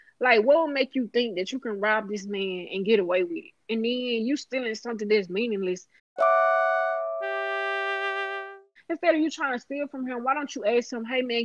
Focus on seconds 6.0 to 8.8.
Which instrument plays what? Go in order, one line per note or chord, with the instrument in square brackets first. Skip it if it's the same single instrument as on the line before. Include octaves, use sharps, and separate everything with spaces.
[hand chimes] C#5 E5 D6 [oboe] F#5
[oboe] G4